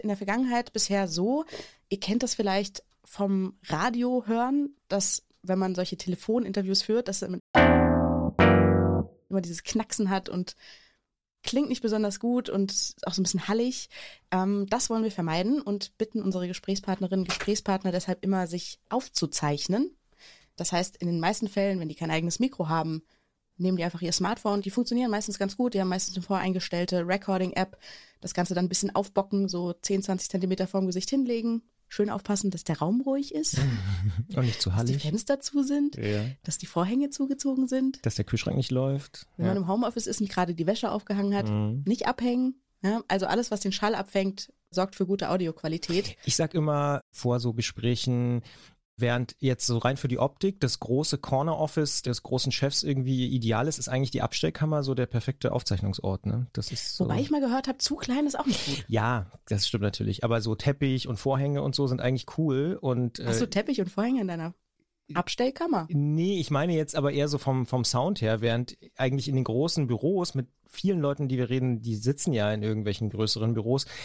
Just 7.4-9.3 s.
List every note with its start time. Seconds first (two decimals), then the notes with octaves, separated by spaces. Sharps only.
7.55 E2 C4 D4 E4 F#5
8.39 F#2 E3 A#3 D5